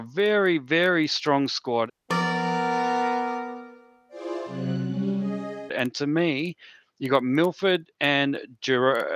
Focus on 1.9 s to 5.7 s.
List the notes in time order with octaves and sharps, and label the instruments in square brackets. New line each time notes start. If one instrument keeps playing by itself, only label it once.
[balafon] F3 [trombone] B3 [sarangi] A#4 [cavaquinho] D5
[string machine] E4 F4 G#4 C5 D5
C3 F#3 F#6
G3 C#4
G#4 D#5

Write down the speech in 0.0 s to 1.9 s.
very very strong squad,